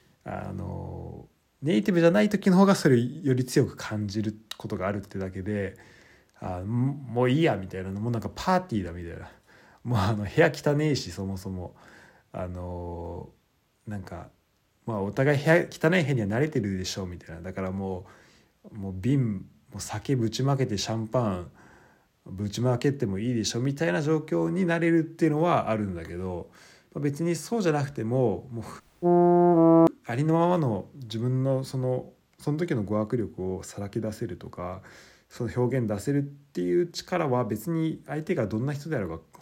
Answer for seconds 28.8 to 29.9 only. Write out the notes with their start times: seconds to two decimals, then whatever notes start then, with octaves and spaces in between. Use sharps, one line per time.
29.04 F3
29.54 E3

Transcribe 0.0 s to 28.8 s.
あのネイティブじゃない時の方がそれより強く感じることがあるってだけであもういいやみたいなの。もなんかパーティーだみたいな。もうあの部屋汚ねえしそもそも。あのなんかまあお互い部屋汚い部屋には慣れてるでしょうみたいな。だからもうもう瓶もう酒ぶちまけてシャンパンぶちまけてもいいでしょみたいな状況になれるっていうのはあるんだけど別にそうじゃなくてももう